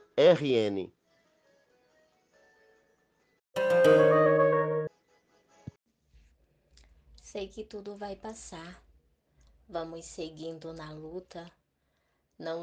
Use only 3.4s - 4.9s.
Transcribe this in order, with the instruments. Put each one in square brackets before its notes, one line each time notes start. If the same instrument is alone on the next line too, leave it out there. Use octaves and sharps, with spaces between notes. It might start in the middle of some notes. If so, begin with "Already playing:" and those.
[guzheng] G3 [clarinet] C5
[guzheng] F3
D#3
[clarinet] C#5
D#5
C#5
C#5
A#4
A#4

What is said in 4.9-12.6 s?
Sei que tudo vai passar. Vamos seguindo na luta. Não